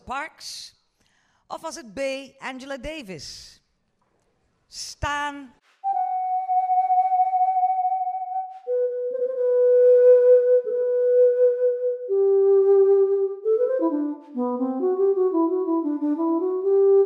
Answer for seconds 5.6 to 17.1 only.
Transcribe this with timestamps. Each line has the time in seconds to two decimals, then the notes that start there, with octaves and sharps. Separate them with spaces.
5.84 G5
5.94 F#5
8.67 B4
8.90 B4
9.12 C5
9.20 B4
9.27 C5
9.36 B4
10.65 A4
10.72 B4
12.08 G4
13.44 A4
13.58 B4
13.68 C5
13.80 E4
13.91 D4
14.35 B3
14.58 C4
14.81 F#4
14.98 G4
15.15 F#4
15.32 E4
15.49 F#4
15.66 E4
15.83 D4
16.00 D4
16.17 E4
16.40 F#4
16.63 G4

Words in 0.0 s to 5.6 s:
Parks? Of was het B. Angela Davis? Staan